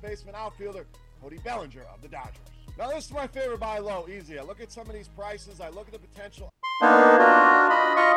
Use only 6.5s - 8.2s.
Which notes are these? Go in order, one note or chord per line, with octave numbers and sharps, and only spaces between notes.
C6
A#3 B3 D4 D#4
D4 F4 F#4
D#5 B5
F4 D#5 C#6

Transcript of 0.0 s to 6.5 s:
baseman outfielder Cody Bellinger of the Dodgers. Now, this is my favorite buy low, easy. I look at some of these prices. I look at the potential